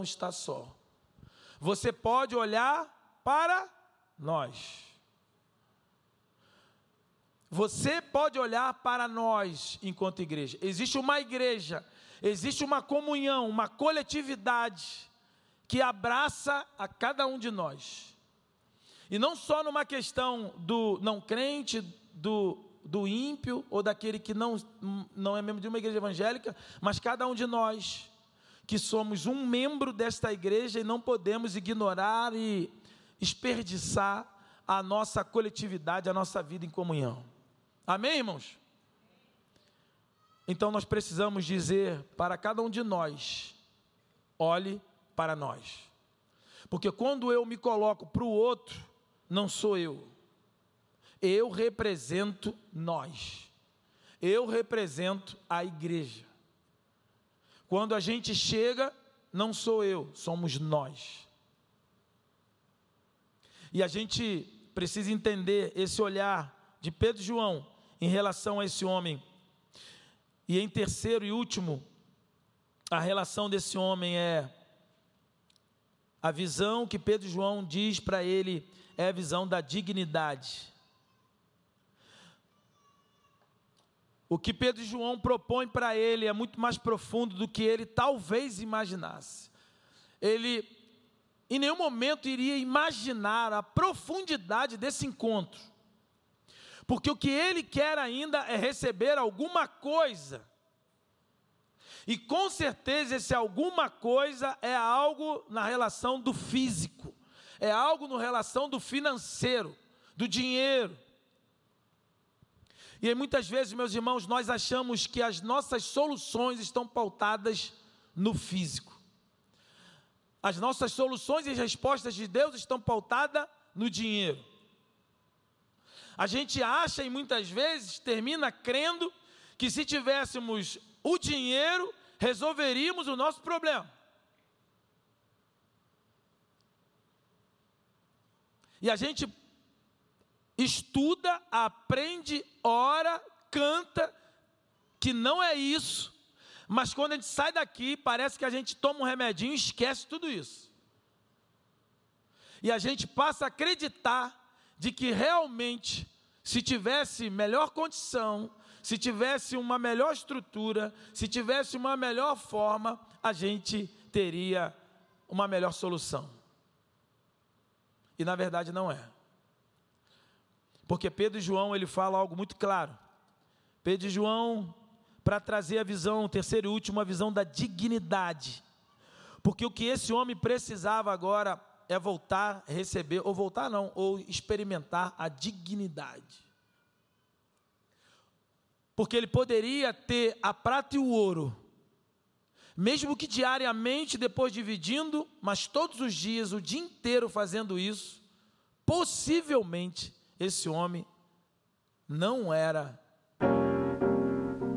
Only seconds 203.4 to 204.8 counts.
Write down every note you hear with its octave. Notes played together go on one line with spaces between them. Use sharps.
F2 C3 G3 A#3 C#4
F2 C3 G3 A#3 C#4
C3 G3 A#3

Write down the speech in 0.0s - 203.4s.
está só. Você pode olhar para nós. Você pode olhar para nós enquanto igreja. Existe uma igreja, existe uma comunhão, uma coletividade que abraça a cada um de nós. E não só numa questão do não crente, do, do ímpio ou daquele que não, não é membro de uma igreja evangélica, mas cada um de nós que somos um membro desta igreja e não podemos ignorar e desperdiçar a nossa coletividade, a nossa vida em comunhão. Amém, irmãos? Então nós precisamos dizer para cada um de nós: olhe para nós. Porque quando eu me coloco para o outro, não sou eu. Eu represento nós. Eu represento a igreja. Quando a gente chega, não sou eu, somos nós. E a gente precisa entender esse olhar de Pedro e João em relação a esse homem. E em terceiro e último, a relação desse homem é a visão que Pedro João diz para ele é a visão da dignidade. O que Pedro João propõem para ele é muito mais profundo do que ele talvez imaginasse. Ele em nenhum momento iria imaginar a profundidade desse encontro. Porque o que ele quer ainda é receber alguma coisa. E com certeza esse alguma coisa é algo na relação do físico, é algo na relação do financeiro, do dinheiro. E muitas vezes, meus irmãos, nós achamos que as nossas soluções estão pautadas no físico. As nossas soluções e respostas de Deus estão pautadas no dinheiro. A gente acha e muitas vezes termina crendo que se tivéssemos o dinheiro, resolveríamos o nosso problema. E a gente estuda, aprende, ora, canta, que não é isso, mas quando a gente sai daqui, parece que a gente toma um remedinho e esquece tudo isso. E a gente passa a acreditar de que realmente, se tivesse melhor condição, se tivesse uma melhor estrutura, se tivesse uma melhor forma, a gente teria uma melhor solução. E na verdade não é. Porque Pedro e João, ele fala algo muito claro. Pedro e João para trazer a visão, terceiro e último, a visão da dignidade. Porque o que esse homem precisava agora é voltar receber, ou voltar não, ou experimentar a dignidade. Porque ele poderia ter a prata e o ouro, mesmo que diariamente, depois dividindo, mas todos os dias, o dia inteiro fazendo isso, possivelmente esse homem não era